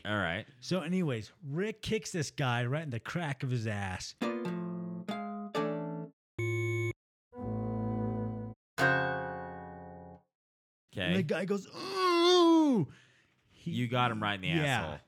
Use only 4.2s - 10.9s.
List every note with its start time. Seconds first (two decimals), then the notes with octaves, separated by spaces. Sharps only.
4.22 A#3 B3 F4 B4 D5
4.45 A2 F3
5.08 G#3 F5
5.55 E3 A3 C#4 D4 A4 D5
6.39 A2 F4 C#7
7.35 A1 B3
8.78 F2 C#3 F#4 C5